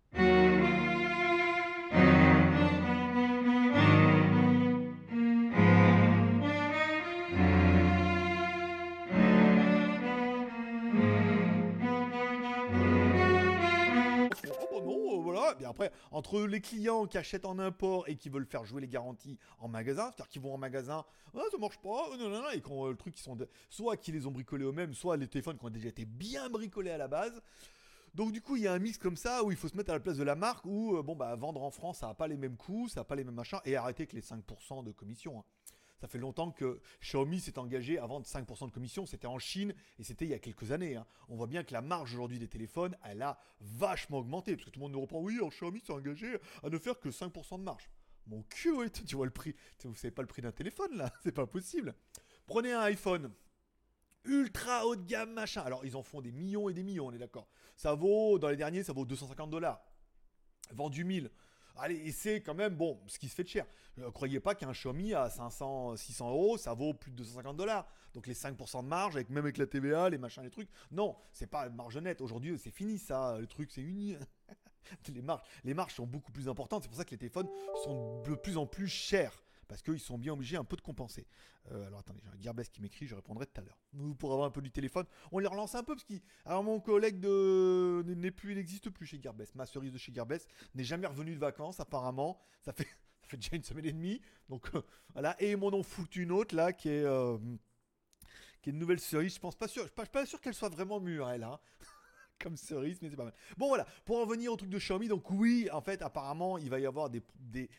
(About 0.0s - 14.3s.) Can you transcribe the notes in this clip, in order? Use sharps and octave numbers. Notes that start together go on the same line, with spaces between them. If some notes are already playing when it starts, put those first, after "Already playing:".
D#2 D#3 F#3 F#4
F4
F2 D#3 F#3 D#4
D4
B3
B3
B3
G#2 D#3 F#3 D4
B3
B3
A#3
G#2 F3 G#3 B3
A#3
D4
D#4
F4
F2 D3 F#3
D2 D3 F#3 D#4
D4
B3
A#3
G#2 F3 G#3
B3
B3
B3
F#2 F3 G#3 B3
F#4
F4
B3